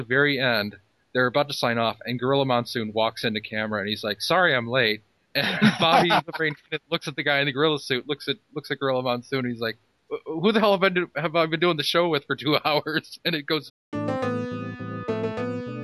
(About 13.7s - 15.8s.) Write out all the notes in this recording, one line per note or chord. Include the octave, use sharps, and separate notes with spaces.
A2 E3 A3 D4
C4
A2 E3 A3 B3
A2 E3 G3 C4
A2 E3 G3 C4
A2 F3 A3 C4
A3
A2 F3 B3 C4
B2 A3 D4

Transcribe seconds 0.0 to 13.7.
very end, they're about to sign off, and Gorilla Monsoon walks into camera, and he's like, "Sorry, I'm late." And Bobby the Brain looks at the guy in the gorilla suit, looks at looks at Gorilla Monsoon, and he's like, "Who the hell have I, do, have I been doing the show with for two hours?" And it goes